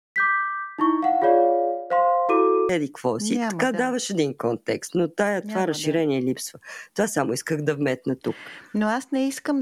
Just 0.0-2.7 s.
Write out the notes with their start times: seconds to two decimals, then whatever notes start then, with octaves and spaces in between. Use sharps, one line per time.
0.16 D6 G6 B6
0.79 D#4 E4 C#6
1.02 F5 F#5
1.22 F4 G#4 C#5 D5 F5
1.90 C5 F5 C6
2.29 E4 F#4 A4 D6 D#7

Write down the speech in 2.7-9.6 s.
еди какво си. Няма, така да. даваш един контекст, но тая, това няма, разширение да. липсва. Това само исках да вметна тук. Но аз не искам